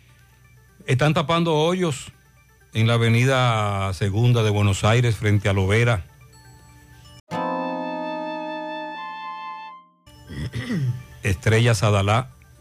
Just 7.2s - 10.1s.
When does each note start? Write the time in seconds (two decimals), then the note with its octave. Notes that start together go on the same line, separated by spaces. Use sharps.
7.31 F3 B3 C4 D#4 A5
8.98 C6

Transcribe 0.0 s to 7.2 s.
están tapando hoyos en la avenida Segunda de Buenos Aires frente a Lovera,